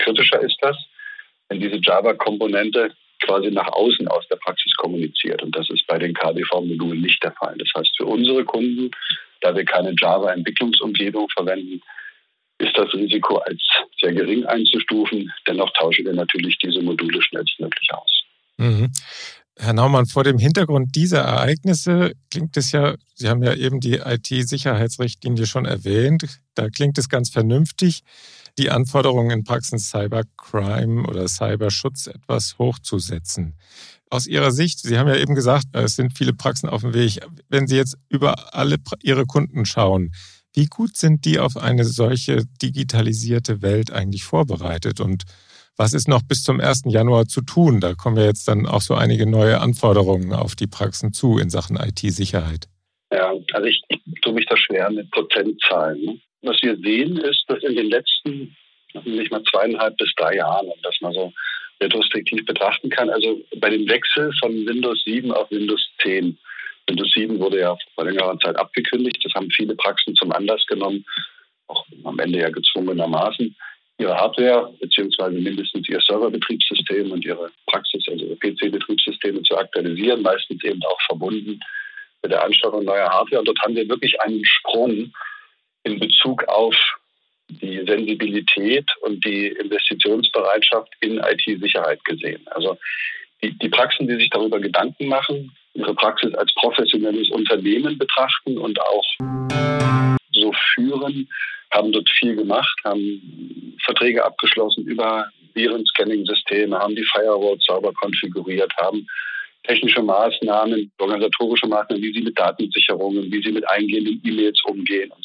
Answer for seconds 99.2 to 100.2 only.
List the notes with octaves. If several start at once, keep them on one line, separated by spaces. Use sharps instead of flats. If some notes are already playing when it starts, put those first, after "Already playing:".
Already playing: C3
D3
C3